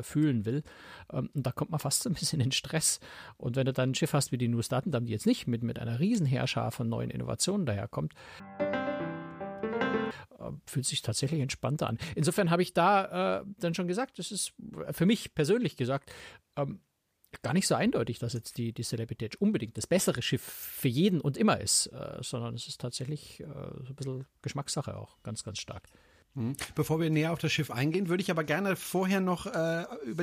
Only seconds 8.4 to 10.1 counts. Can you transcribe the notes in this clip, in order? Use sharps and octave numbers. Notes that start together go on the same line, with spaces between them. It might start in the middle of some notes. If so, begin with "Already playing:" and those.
Already playing: G2
G2 D4
C4
D4
E3
G3
A3
A#3
G2 C4
A3